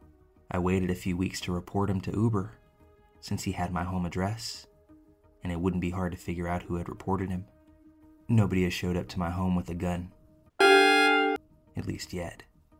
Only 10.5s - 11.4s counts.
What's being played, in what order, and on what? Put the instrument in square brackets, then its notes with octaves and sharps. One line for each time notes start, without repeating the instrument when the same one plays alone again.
[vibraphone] D4 A4 G5 [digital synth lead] G4 [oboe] F5 [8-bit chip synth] G#5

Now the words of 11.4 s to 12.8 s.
at least yet,